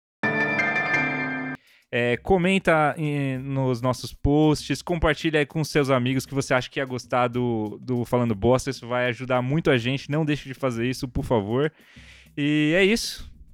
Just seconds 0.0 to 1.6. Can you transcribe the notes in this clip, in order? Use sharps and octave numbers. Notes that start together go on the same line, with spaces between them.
G2 D3 A3 D4 A6 D7
A6 D7
G6 C7
A6 D7
D7
D2 D3 C4 G6 C7